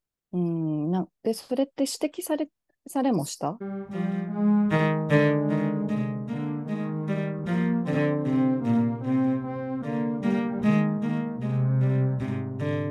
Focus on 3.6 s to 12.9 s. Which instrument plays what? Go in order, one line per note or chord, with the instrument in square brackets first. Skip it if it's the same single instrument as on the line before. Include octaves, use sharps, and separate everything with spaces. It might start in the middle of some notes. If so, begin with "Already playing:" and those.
Already playing: [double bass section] G3
[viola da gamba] F3 [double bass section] G3
[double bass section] G#3
[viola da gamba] D#3 [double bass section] G#3
[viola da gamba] D3 [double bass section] G#3
[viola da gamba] D#3
[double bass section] C3 [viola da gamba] G#3
[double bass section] D3 [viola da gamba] A#3
[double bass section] D#3 [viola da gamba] G#3
[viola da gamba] G3
[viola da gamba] F3 [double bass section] A#3
[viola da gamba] D3 [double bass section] C4
[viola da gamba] C3 [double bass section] C4
[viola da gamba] A#2 [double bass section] A#3
[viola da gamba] C3 [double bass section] C4
[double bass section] C4
[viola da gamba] D3 [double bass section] A#3
[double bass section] G3 [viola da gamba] A#3
[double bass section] D#3 [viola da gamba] G#3
[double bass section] D#3 [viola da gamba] A#3
[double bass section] C3 [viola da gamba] G#3
[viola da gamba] G3
[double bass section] G#2 [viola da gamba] C3
[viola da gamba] D3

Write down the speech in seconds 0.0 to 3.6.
うん、な、で、それって指摘され、されもした？